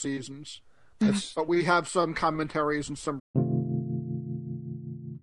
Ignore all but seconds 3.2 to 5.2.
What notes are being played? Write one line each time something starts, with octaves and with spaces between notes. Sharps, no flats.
G2 C3 D#3 A3 F4